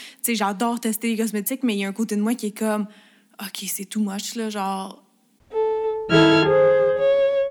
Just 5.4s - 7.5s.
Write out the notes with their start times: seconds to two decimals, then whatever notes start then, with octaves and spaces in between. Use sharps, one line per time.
5.52 A4
6.10 D#3 E4 A4 F6 G#6
6.46 G#4 C5
6.98 C#5